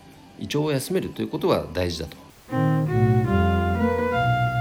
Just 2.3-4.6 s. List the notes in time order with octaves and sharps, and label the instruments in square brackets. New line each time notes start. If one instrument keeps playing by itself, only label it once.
[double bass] A#2 D#3 [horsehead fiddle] C4
[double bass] B1 A2 [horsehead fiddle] F#4
[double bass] F2 G3 [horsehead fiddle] F4 F5
[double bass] A#3 [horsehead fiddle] B4
[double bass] B1 A#2 [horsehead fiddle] F5